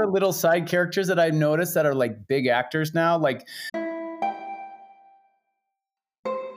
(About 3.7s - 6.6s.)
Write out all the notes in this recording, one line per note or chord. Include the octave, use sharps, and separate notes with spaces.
E4
G5
C5